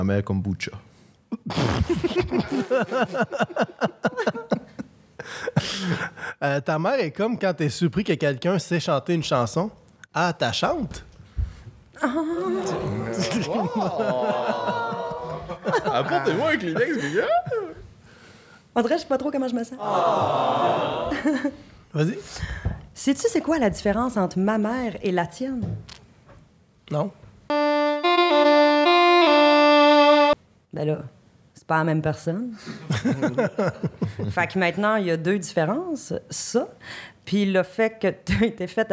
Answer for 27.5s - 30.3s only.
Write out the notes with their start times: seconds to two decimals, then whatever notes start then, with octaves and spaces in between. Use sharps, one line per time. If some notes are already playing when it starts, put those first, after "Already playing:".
Already playing: D4
28.04 F4
28.18 F4
28.31 D4
28.45 D4
28.85 F4
29.22 E4
29.27 D4